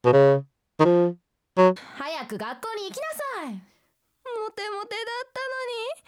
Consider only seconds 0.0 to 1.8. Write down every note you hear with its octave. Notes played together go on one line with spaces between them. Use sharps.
B2
C#3
D#3
F3
F#3